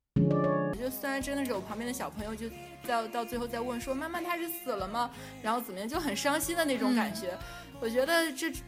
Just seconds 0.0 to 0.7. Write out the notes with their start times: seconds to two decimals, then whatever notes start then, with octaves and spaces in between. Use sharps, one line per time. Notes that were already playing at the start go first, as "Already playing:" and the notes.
0.16 D3 F3 G#3 C#4
0.31 D5
0.44 C#5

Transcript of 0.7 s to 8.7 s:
就虽然真的是我旁边的小朋友就在到最后在问说妈妈他是死了吗？然后怎么样就很伤心的那种感觉。我觉得这